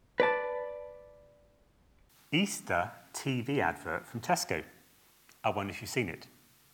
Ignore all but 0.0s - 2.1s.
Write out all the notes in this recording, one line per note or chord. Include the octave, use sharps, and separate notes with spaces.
B4 D5 A5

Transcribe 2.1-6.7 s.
Easter TV advert from Tesco. I wonder if you've seen it.